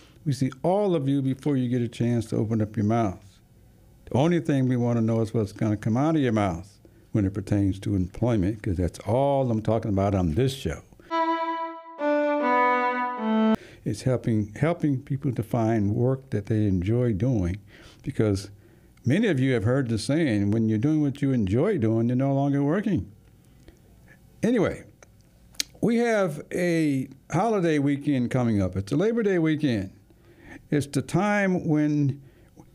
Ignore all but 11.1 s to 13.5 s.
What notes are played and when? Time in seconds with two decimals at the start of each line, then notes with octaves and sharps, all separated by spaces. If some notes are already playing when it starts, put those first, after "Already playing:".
Already playing: E4
11.99 D4
12.40 B3
13.19 A3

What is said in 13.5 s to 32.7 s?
It's helping helping people to find work that they enjoy doing, because many of you have heard the saying, "When you're doing what you enjoy doing, you're no longer working." Anyway, we have a holiday weekend coming up. It's a Labor Day weekend. It's the time when